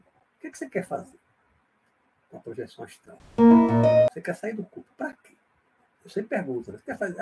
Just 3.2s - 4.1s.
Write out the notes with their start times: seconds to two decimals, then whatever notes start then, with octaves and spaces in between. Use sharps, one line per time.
3.38 A#3
3.51 E4
3.69 A#2
3.83 D#5